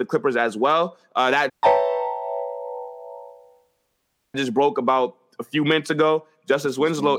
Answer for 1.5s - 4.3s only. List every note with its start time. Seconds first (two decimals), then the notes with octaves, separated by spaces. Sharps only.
1.63 B4 C#5 E5 G5 A5 A#5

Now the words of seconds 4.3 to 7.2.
just broke about a few minutes ago. Justice Winslow